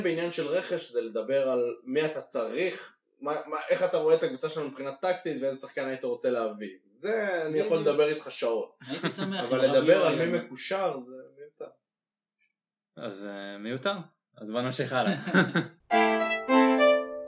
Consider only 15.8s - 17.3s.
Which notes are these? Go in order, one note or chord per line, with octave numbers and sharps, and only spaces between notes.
A3 E4 G4 F5
E5
C4 E4 A4 C5
D5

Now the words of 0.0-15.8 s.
בעניין של רכש זה לדבר על מי אתה צריך, מה, מה, איך אתה רואה את הקבוצה שלנו מבחינה טקטית ואיזה שחקן היית רוצה להביא. זה אני יכול. לדבר איתך שעות. הייתי שמח. אבל לדבר על מי מקושר זה מיותר. אז אה, מיותר, אז בוא נמשיך הלאה.